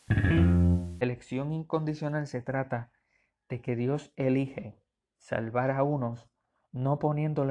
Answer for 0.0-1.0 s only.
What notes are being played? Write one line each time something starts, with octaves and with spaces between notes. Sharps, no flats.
G#2
F#2
F2
E3
F2